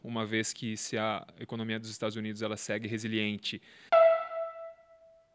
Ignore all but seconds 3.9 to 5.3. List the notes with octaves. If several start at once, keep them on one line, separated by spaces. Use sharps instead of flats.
E5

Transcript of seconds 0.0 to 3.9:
uma vez que se a economia dos Estados Unidos ela segue resiliente,